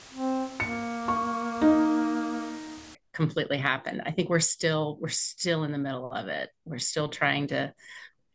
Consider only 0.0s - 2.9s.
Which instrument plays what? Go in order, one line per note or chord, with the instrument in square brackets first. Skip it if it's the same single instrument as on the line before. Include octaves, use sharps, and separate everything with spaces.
[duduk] C4
[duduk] A#3 [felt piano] C#7
[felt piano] C#6
D#4